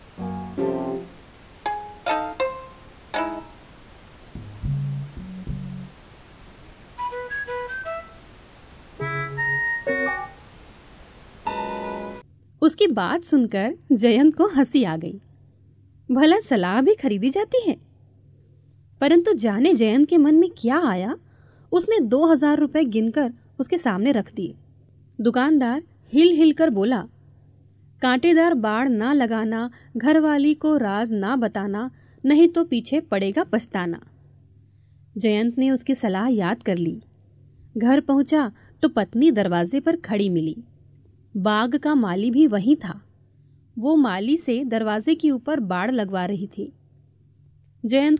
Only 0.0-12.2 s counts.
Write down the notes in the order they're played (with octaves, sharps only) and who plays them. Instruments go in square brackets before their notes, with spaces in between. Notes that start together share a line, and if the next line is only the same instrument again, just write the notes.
[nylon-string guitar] F#2 A#3 G#5
[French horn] C3 [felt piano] F3 G3 [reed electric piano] C#4 [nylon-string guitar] G4 A4
[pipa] G#4
D#4 A4 D#5 F5
C5
G#3 D#4 E4
[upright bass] G#2
C#3 G3
F#3
C#3 F#3
[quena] B5
B4
G#6
B4
G6
E5
[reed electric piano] C#3 G#4 [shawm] E4
[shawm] A#5
[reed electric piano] C4 A#4 C#5 [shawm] F#4
[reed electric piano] G5 G#5 D6
[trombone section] F#2 A#2 G#3 [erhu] B4 [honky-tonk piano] A5 A#5